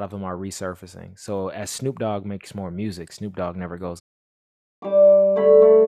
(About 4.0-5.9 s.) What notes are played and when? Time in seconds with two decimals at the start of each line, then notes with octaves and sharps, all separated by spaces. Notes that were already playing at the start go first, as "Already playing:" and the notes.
4.82 G3 D6
5.36 D3 A3 C#5 B5
5.62 A3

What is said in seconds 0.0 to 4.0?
of them are resurfacing so as snoop dogg makes more music snoop dogg never goes